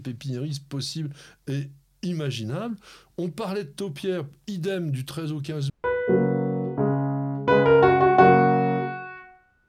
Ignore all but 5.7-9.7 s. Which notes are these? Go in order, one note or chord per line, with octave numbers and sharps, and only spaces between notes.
B4
C#3 F#3 A#3
C#3 G#3
C#3 G#3 B4
A#4
F#4
F#4
C#3 F#3 A#3 F#4